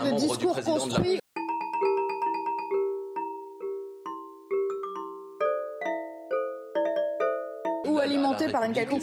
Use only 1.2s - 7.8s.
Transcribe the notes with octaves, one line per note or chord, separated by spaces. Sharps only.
E4 A5
A#5
A5
A#5
G4 A#4 A5
A#5
A5
E4 A#5
A5
A#5
A5
G4 A#4
E4 A#5
G4 A#4
E4 C6
G4 A#4
E6
D6
E4 C6
A4 C5 D5
F5
E4 E5
A4 C5
E4 D5
E5
D5
A4 C5 E5
E4 E5